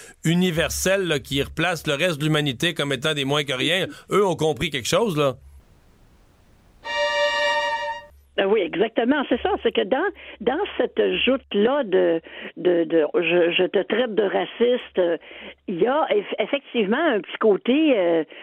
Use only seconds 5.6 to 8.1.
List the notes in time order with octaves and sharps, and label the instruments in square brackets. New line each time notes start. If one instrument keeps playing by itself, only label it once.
[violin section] D5 [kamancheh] A#5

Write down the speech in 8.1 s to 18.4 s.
Ah oui, exactement. C'est ça. C'est que dans cette joute-là de de, de je, te traite de raciste, il y a effectivement un petit côté euh,